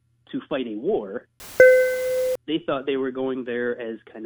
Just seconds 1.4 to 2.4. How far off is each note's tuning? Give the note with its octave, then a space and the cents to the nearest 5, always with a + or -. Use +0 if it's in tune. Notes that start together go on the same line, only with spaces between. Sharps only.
C5 -40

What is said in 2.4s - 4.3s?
They thought they were going there as kind